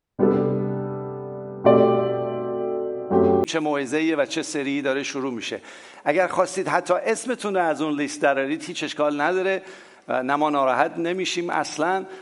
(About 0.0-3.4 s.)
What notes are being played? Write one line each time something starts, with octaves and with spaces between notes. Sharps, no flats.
C3 G3 B3 D4 A4
B2 A3 C4 G4 D5
F#2 F#3 A3 C4 G4